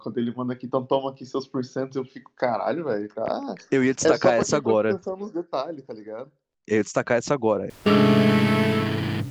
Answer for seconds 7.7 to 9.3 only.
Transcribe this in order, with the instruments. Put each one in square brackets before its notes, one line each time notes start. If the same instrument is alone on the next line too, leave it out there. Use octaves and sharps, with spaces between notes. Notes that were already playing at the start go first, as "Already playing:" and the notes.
[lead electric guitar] G#2 E3 [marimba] C3 C#4 D4 [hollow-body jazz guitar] G#3 [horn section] A3